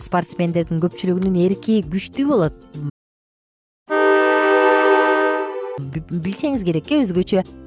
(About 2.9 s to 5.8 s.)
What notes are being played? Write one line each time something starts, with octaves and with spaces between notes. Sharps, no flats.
D#4 G4 A4 B4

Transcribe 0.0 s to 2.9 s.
Спортсмендердин көпчүлүгүнүн эрки күчтүү болот.